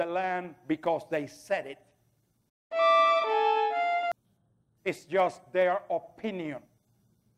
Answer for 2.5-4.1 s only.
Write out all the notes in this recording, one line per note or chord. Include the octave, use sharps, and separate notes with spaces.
E5 D6
A4 G#5
F5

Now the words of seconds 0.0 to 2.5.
the land because they said it,